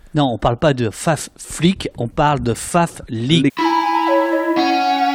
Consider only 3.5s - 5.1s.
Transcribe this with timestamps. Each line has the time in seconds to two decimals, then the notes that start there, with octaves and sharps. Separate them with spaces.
3.58 E4 B5
3.65 G#5
3.70 A#5
3.82 G#5
3.95 A#5
4.07 C#5
4.33 D#5
4.57 C#4 F#5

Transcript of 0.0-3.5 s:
Non, on parle pas de Faf flic, on parle de Faf leak.